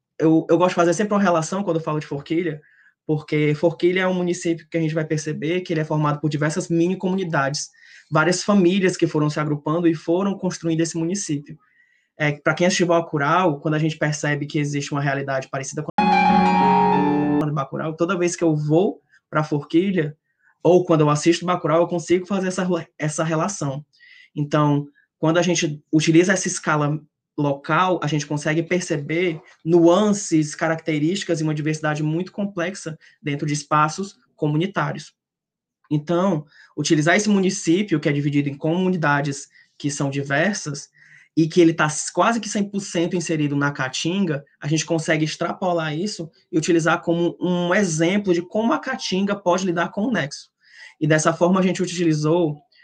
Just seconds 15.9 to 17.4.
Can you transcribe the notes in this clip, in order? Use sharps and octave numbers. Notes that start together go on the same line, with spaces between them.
F#3 G#5
G5
F#3 G#5
A#5
C#3
D3 A5
D3